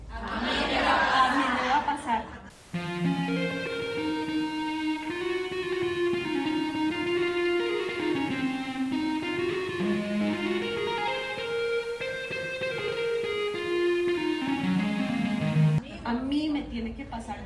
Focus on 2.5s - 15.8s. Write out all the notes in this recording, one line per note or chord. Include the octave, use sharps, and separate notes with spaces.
F3
C#4
A#4
C5
C5
A#4
A#4
D#4
D#4
F4
F#4
F#4
F4
F#4
F4
F4
D#4
C#4
D#4
D#4
F4
F4
F#4
F4
A#4
G#4
F#4
F4
D#4
C#4
C4
D#4
F4
F#4
G#4
F#4
F4
F#3
G#3
D#4
F4
F#4
A#4
G#4
A#4
G#4
C5
A#4
C5
C5
C5
A#4
G#4
A#4
G#4
F4
F4
D#4
C4
C#4
F#3
G#3
C4
A#3
G#3
D#3
D#3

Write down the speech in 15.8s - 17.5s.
A mí me tiene que pasar.